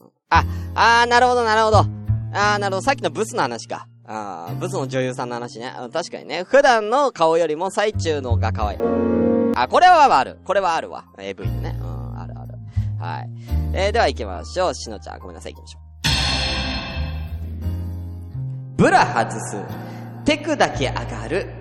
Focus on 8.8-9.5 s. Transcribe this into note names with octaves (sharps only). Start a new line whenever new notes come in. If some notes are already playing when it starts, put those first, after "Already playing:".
Already playing: F2 A#3 C#4
G#2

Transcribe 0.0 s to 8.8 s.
あ、あー、なるほど、なるほど。あー、なるほど。さっきのブスの話か。あー、ブスの女優さんの話ね。確かにね。普段の顔よりも最中のが可愛い。